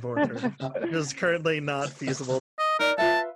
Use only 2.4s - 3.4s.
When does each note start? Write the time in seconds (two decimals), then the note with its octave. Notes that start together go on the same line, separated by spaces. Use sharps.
2.59 D#5
2.79 D#4 A#4 D5
2.98 F4 B4 E5 A5